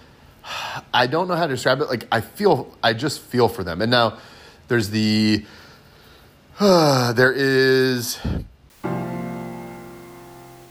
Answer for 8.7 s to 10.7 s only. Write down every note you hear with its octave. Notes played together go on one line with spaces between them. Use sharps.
C2 A#2 F3